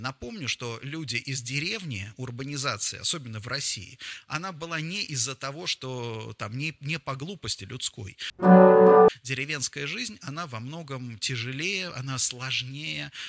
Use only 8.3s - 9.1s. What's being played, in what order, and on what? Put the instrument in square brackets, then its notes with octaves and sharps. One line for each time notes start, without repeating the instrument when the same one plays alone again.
[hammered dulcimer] D3 G3 B3 D4 [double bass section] F#3
[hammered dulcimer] D3 G3 B3 D4